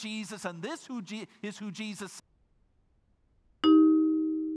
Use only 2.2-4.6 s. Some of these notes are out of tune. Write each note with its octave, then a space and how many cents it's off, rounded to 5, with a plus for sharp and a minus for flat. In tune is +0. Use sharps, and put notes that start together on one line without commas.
D#4 +25 G4 +0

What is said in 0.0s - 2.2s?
Jesus, and this who is who Jesus